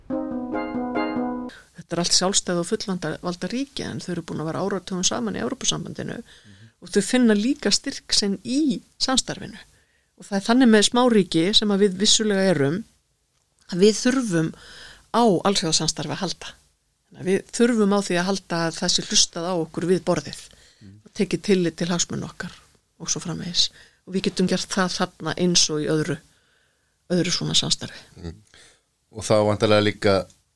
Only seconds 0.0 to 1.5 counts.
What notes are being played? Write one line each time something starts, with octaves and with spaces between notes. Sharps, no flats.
C4 D#4
B3
D#4 G#4 C5 F5
B3
D#4 G#4 C5 F5
B3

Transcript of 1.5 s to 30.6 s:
þetta er allt sjálfstæð og fullanda valda ríki en þau eru búin að vera áratugum saman í Európusambandinu og þau finna líka styrk sinn í samstarfinu og það er þannig með smáríki sem að við vissulega erum að við þurfum á allsjóðsamstarfi að halda. Við þurfum á því að halda að það sé hlustað á okkur við borðið og tekið tillit til hagsmunn okkar og svo framvegis og við getum gert það þarna eins og í öðru öðru svona samstarfi. og þá vantarlega líka